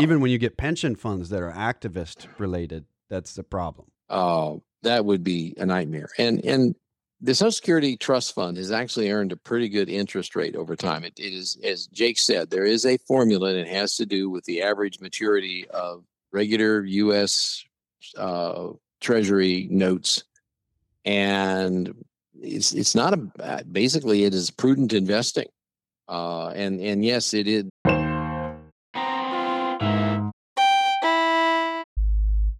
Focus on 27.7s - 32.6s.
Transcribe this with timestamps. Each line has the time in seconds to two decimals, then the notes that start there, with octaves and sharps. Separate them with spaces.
27.85 D#2 C5 E7
28.95 B3 C4 A#5
29.32 F4
29.81 G#2 E3 A#3 E5
30.57 G5
31.02 E4
31.97 G#1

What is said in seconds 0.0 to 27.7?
even when you get pension funds that are activist related, that's the problem. Oh, that would be a nightmare. And and the Social Security Trust Fund has actually earned a pretty good interest rate over time. It, it is, as Jake said, there is a formula, and it has to do with the average maturity of regular U.S. Uh, Treasury notes, and it's it's not a basically it is prudent investing. Uh, and and yes, it is.